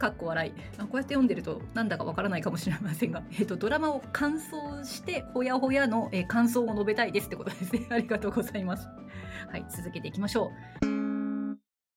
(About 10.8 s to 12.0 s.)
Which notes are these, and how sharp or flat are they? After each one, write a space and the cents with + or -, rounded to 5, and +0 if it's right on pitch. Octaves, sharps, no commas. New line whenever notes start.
G#3 +25 C#4 -15